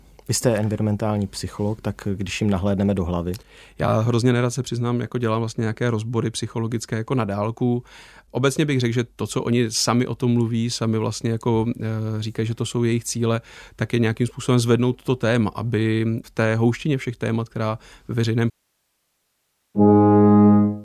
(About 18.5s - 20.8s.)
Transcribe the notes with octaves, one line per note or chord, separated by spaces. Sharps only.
G#2 G#3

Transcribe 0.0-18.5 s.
Vy jste environmentální psycholog, tak když jim nahlédneme do hlavy. Já hrozně nerad se přiznám, jako dělám vlastně nějaké rozbory psychologické jako na dálku. Obecně bych řekl, že to, co oni sami o tom mluví, sami vlastně jako e, říkají, že to jsou jejich cíle, tak je nějakým způsobem zvednout to téma, aby v té houštině všech témat, která ve veřejném